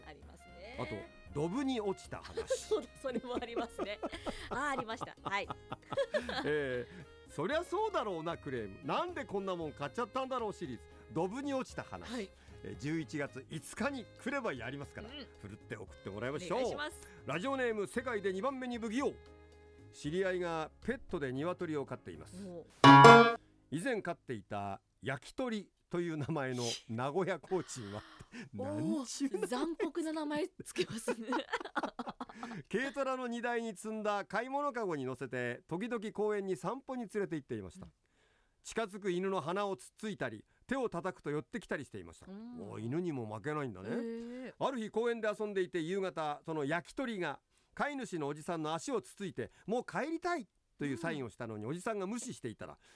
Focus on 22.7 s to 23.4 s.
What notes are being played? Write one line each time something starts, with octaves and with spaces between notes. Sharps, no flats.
C#3
A#3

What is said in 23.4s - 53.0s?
以前飼っていた焼き鳥という名前の 名古屋コーチンは。おなんちゅうー残酷な名前つけますね軽トラの荷台に積んだ買い物かごに乗せて時々公園に散歩に連れて行っていました、近づく犬の鼻をつっついたり手を叩くと寄ってきたりしていました、うん。お犬にも負けないんだね、ある日公園で遊んでいて夕方その焼き鳥が飼い主のおじさんの足をつついてもう帰りたいというサインをしたのにおじさんが無視していたら